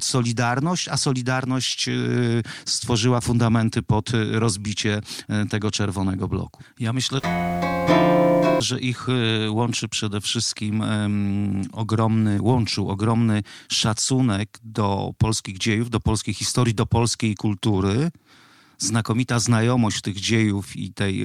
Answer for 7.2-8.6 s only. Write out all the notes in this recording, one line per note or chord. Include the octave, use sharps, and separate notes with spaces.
F2 D#5 F#5 B5
C#4 C5
D3 F3 C4 D#4 E4 G5
E4 F#4 C5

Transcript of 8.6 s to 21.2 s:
że ich łączy przede wszystkim ogromny, łączył ogromny szacunek do polskich dziejów, do polskiej historii, do polskiej kultury znakomita znajomość tych dziejów i tej